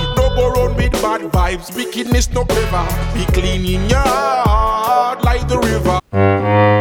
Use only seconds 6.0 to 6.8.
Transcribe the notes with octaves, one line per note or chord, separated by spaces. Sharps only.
G2
G#2